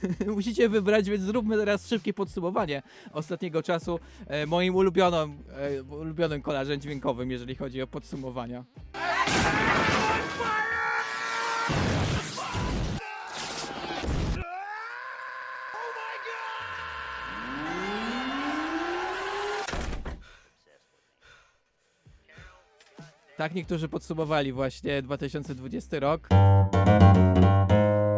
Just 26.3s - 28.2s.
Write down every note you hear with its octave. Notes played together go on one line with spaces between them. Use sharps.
G2
G2
G#2
G2
F#2
F#2
G2
G#2